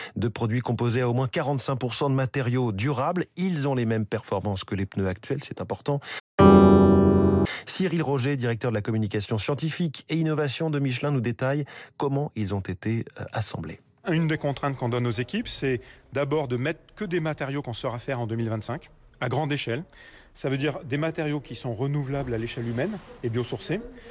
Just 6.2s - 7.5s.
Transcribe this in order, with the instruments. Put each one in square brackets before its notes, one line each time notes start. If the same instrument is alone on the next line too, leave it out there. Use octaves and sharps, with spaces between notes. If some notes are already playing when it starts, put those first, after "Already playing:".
[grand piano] F#1 E2 C#3 F#3 [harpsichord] G3